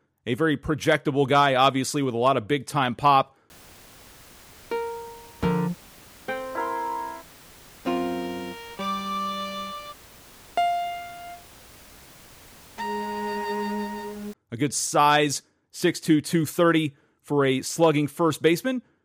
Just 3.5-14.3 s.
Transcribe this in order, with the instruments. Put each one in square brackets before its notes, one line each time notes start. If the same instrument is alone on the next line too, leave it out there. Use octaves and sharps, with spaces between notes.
[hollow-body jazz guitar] A#4
[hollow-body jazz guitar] D3 A#4 [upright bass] F3
[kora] C4 A4 G5
[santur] E4 A#4 C6
[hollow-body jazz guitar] F#2 C4 F4 [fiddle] A#4
[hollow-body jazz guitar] G3 [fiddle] D5 D6
[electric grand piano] F5
[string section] G#3 [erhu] A#5